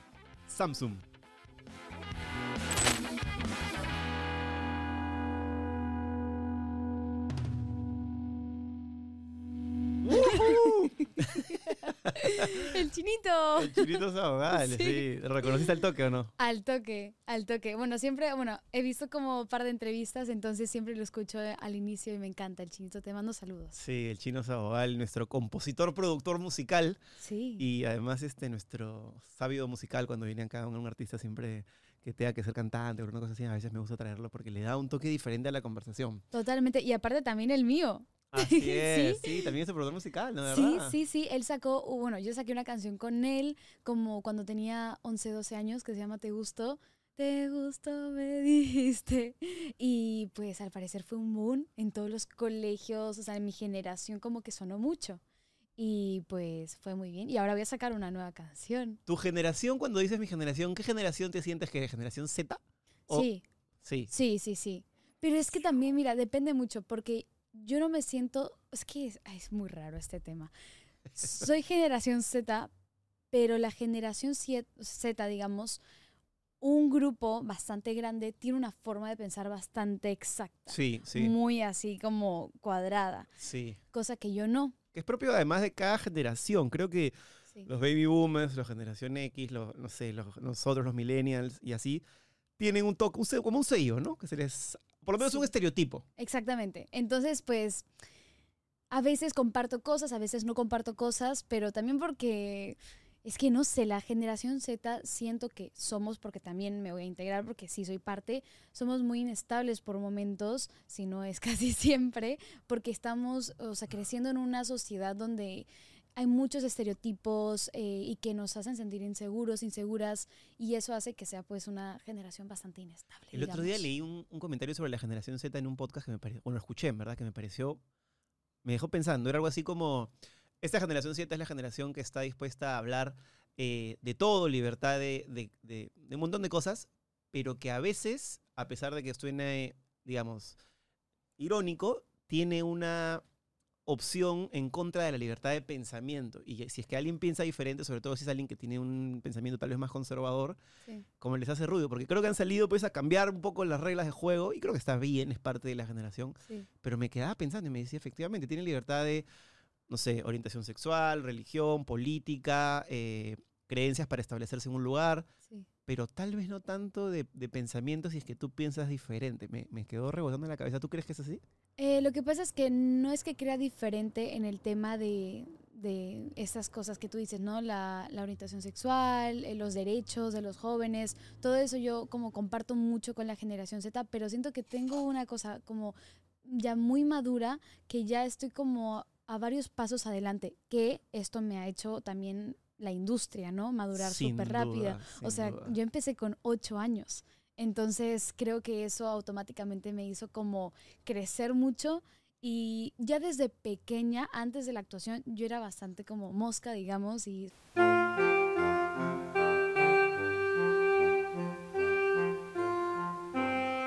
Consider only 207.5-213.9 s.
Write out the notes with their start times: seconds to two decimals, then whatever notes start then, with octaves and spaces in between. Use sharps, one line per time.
207.76 A2 F4
208.17 F3 G4
208.56 F2 F4
208.96 C3 F3
209.36 F2 G4
209.76 D3 F3 G4
210.16 G2 G4
210.55 F3
210.95 F2
211.35 F3
211.75 F2 G4
212.15 F3
212.55 A2 F4
212.94 F3
213.34 G2 C4